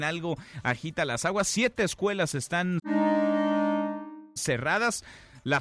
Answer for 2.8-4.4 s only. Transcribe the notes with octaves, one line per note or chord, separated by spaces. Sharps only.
G#3 D4 D#4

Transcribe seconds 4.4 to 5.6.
cerradas. La